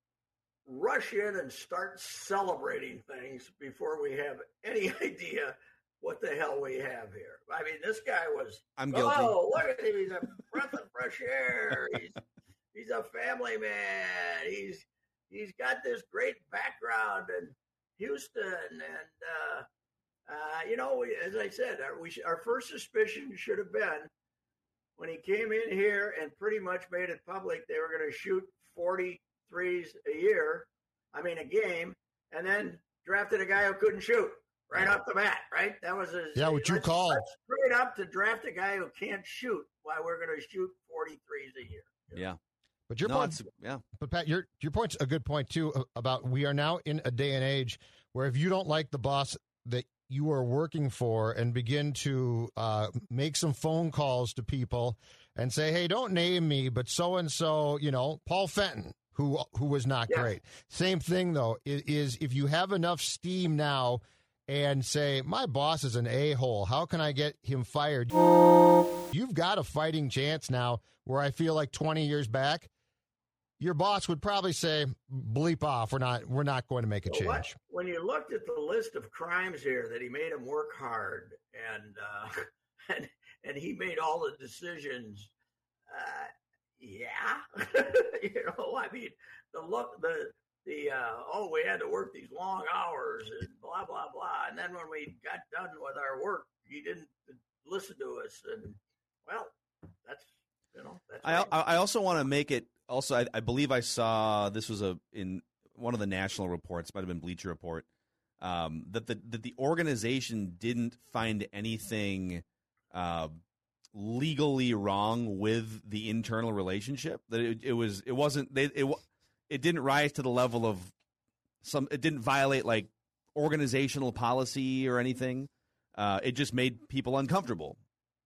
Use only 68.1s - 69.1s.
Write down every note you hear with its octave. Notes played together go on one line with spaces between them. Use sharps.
F3 D#4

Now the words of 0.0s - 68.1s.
rush in and start celebrating things before we have any idea what the hell we have here. I mean, this guy was. I'm guilty. Oh, look at him! He's a breath of fresh air. He's he's a family man. He's he's got this great background in Houston, and uh, uh, you know, as I said, our, we, our first suspicion should have been when he came in here and pretty much made it public they were going to shoot 40 threes a year. I mean, a game, and then drafted a guy who couldn't shoot right off the bat, right? That was a Yeah, what you call straight up to draft a guy who can't shoot Why we're going to shoot 43s a year. Yeah. But your no, point, yeah. But Pat, your your point's a good point too about we are now in a day and age where if you don't like the boss that you are working for and begin to uh, make some phone calls to people and say, hey, don't name me, but so and so, you know, Paul Fenton, who who was not yeah. great. Same thing though is, is if you have enough steam now and say, My boss is an a hole. How can I get him fired?